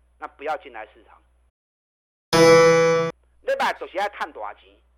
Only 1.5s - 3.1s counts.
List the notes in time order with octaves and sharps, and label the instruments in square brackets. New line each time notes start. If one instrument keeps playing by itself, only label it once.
[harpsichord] E3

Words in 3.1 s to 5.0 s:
你买就是要赚大钱，